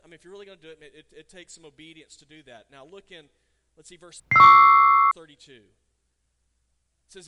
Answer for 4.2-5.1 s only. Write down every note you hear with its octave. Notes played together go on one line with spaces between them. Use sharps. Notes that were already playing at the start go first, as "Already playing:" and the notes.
C#6 D6 E6 C7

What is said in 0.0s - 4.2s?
I mean, if you're really going to do it, it, it takes some obedience to do that. Now, look in, let's see, verse